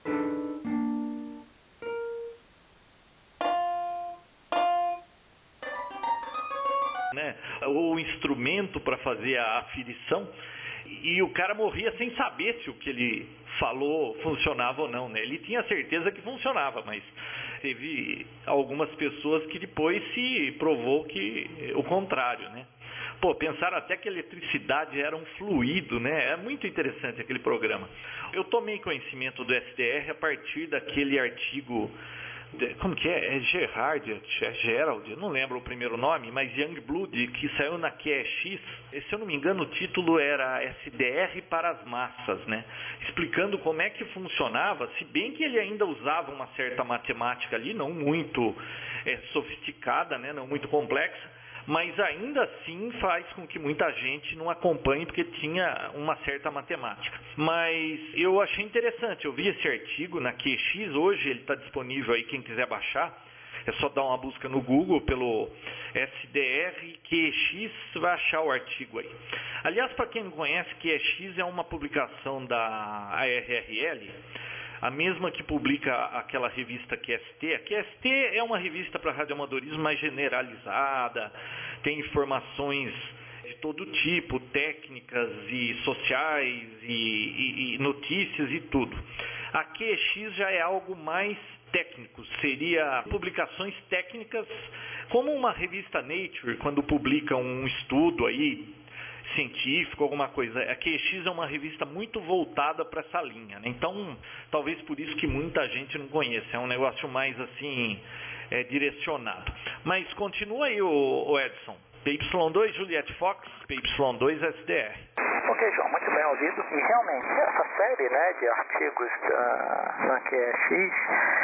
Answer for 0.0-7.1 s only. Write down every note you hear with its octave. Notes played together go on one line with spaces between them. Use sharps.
D4 D#4 G#4 A4 B4
A#3 D4
A#4
F4
F4
D5
B5
G4
A#5
D5
D#6
C#5
C#5
D6
F#5